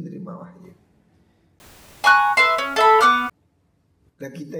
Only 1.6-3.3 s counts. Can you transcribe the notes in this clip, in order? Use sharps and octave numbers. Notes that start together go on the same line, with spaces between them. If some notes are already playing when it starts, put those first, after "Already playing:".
G#5 A#5 C#6 F#6
B4 E5 C6
C#4
A4 E5 B5
B3 F#5 D6 F6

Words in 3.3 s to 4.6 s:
Nah kita